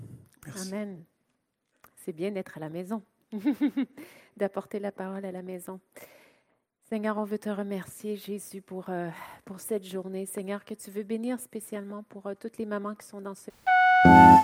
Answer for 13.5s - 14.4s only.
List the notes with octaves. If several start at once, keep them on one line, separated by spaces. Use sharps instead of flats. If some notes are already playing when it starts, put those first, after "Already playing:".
F#5
F2 G#2 A5